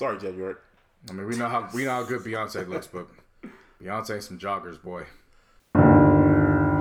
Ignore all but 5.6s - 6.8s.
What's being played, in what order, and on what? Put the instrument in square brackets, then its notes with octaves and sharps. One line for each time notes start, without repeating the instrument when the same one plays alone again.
[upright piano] G1 D#2